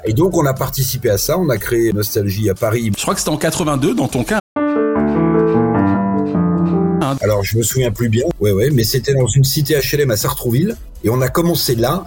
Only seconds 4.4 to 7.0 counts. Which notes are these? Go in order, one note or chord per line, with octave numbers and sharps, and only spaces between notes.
D4
A3
D2
E3
A3
A#2
G2
G2
D3
F2
E3
G3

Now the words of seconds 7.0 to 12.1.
Hein. Alors, je me souviens plus bien. Ouais, ouais, mais c'était dans une cité HLM à Sartrouville. Et on a commencé là.